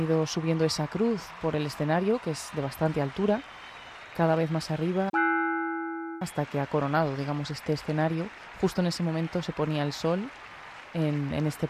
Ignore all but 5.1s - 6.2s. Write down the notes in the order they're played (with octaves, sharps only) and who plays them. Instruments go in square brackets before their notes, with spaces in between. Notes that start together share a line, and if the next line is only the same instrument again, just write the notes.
[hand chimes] E4 G#5 E6 F#6 G6 C7